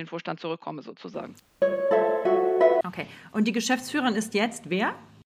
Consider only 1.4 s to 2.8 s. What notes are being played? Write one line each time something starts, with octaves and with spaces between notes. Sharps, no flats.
C#5
A4 C5 E5
F#4 E5
B4 E5 F#5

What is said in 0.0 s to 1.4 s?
den Vorstand zurückkomme, sozusagen.